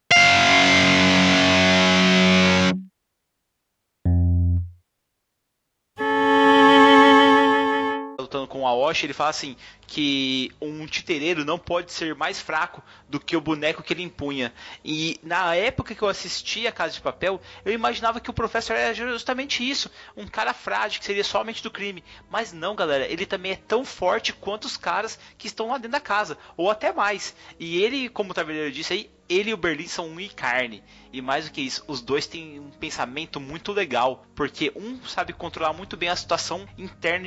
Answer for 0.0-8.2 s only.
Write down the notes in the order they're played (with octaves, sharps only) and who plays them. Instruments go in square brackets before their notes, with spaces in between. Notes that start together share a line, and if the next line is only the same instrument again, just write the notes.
[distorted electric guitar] F#2 F5
[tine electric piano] F2
[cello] C#4 A4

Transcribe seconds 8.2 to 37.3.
lutando com o Aoshi, ele fala assim que um titereiro não pode ser mais fraco do que o boneco que ele empunha. E na época que eu assisti a Casa de Papel, eu imaginava que o professor era justamente isso, um cara frágil que seria somente do crime. Mas não, galera, ele também é tão forte quanto os caras que estão lá dentro da casa, ou até mais. E ele, como o Taverneiro disse aí, ele e o Berlim são um e carne. E mais do que isso, os dois têm um pensamento muito legal, porque um sabe controlar muito bem a situação interna